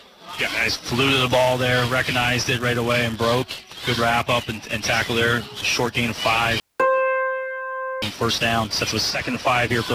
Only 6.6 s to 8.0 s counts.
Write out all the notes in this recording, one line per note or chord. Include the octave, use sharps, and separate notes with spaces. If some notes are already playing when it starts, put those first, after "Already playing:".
C5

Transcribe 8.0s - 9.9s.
and first down. Sets with second and five here for